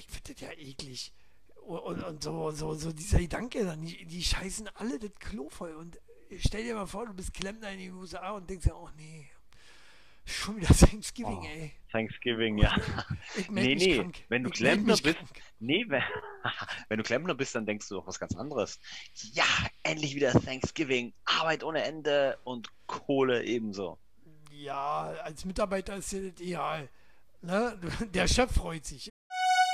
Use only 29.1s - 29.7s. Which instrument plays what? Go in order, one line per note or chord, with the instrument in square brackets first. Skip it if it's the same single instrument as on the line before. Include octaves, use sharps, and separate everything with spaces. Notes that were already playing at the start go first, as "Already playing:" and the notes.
[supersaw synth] F#5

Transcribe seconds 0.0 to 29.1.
find das ja eklig. Und, und, und so, so, so dieser Gedanke, dann, die, die scheißen alle das Klo voll. Und stell dir mal vor, du bist Klempner in den USA und denkst ja, oh nee, Schon wieder Thanksgiving, Oh. ey. Thanksgiving, ja. Ich Nee, nee, krank. wenn du Ich Klempner bist, krank. nee, wenn, wenn du Klempner bist, dann denkst du doch was ganz anderes. Ja, endlich wieder Thanksgiving, Arbeit ohne Ende und Kohle ebenso. Ja, als Mitarbeiter ist ja das ideal. Ne? Der Chef freut sich,